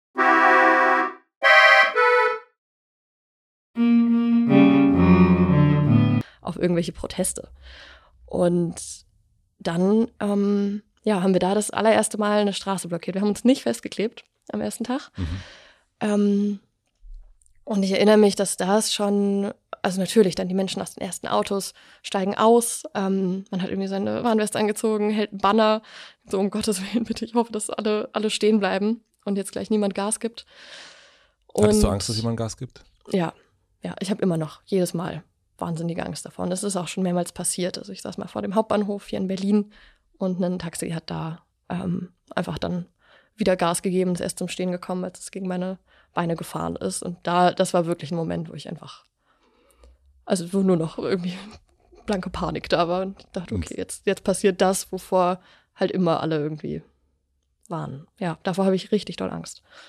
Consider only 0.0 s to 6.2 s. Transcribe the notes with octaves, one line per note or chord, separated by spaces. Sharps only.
C4 E4 F#4 G4
C#5 D#5 E5 G5 C6
A4 B4
A#3
A#3
C#3 G3
F2 F3 F#3
D3
A2 B3